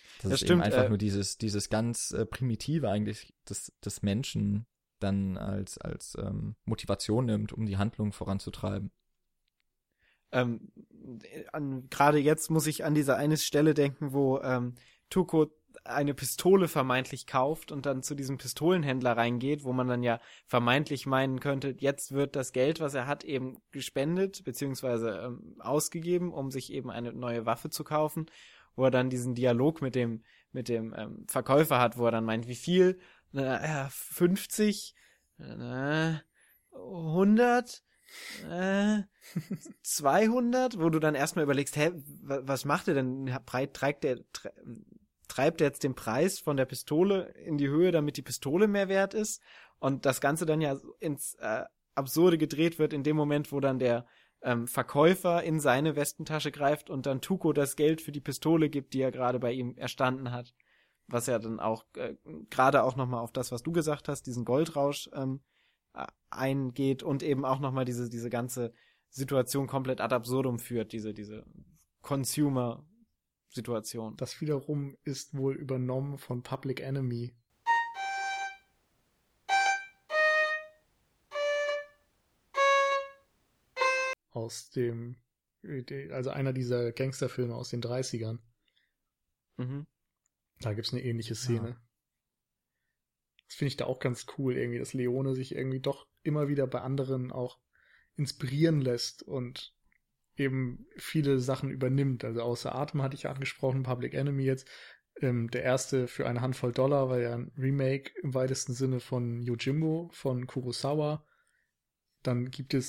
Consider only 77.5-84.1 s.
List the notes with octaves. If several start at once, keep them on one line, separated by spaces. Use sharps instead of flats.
A#5
G5
G5
D#5
D5
C#5
C5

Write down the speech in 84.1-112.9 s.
aus dem, also einer dieser Gangsterfilme aus den 30ern. Mhm. Da gibt's eine ähnliche Szene. Ja. Das finde ich da auch ganz cool, irgendwie, dass Leone sich irgendwie doch immer wieder bei anderen auch inspirieren lässt und eben viele Sachen übernimmt. Also außer Atem hatte ich ja angesprochen, Public Enemy jetzt. Ähm, der erste für eine Handvoll Dollar war ja ein Remake im weitesten Sinne von Yojimbo von Kurosawa. Dann gibt es.